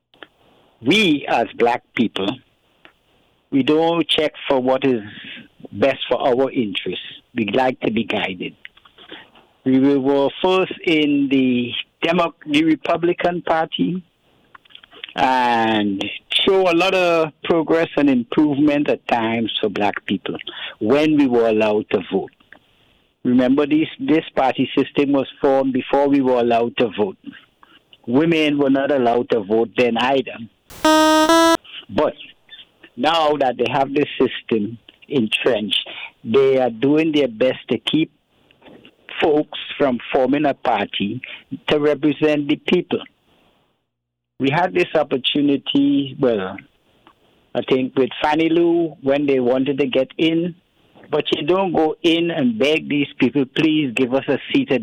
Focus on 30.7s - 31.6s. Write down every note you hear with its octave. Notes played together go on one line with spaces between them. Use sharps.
D#4
E4